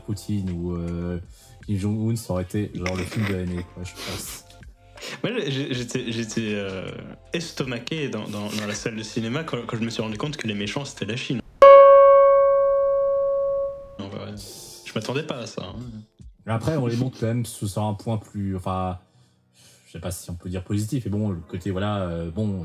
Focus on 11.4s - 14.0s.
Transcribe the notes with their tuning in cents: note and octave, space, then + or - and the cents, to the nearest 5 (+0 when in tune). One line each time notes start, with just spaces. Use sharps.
C#5 +0 C#6 +0